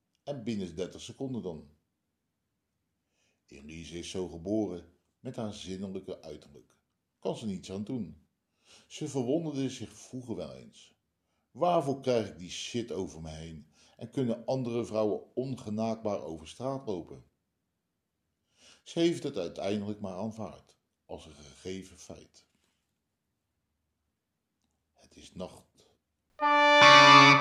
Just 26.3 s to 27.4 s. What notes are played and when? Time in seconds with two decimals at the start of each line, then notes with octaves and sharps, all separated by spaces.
26.42 D4 D5
26.82 C#3